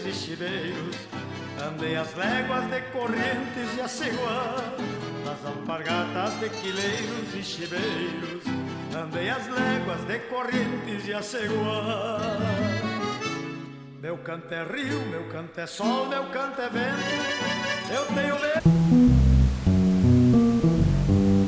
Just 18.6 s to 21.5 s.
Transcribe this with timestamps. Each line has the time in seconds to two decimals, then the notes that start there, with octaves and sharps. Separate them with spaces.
18.65 E3
18.91 B3
19.07 C2
19.66 F#2
20.04 B2
20.33 A#3
20.63 E3
20.78 F#1
21.09 G2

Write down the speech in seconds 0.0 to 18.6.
e chiveiros, andei as léguas de correntes e aceguá. Nas alpargatas de quileiros e chiveiros, andei as léguas de correntes e aceguá. Meu canto é rio, meu canto é sol, meu canto é vento. Eu tenho